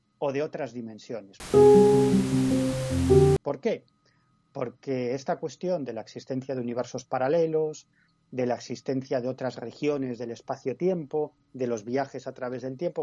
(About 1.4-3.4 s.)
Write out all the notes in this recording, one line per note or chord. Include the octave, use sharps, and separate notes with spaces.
C3 G#4
G3
C3
G3
C3
C4
C3
F2
D3 G4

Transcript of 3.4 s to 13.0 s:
¿Por qué? Porque esta cuestión de la existencia de universos paralelos, de la existencia de otras regiones del espacio-tiempo, de los viajes a través del tiempo,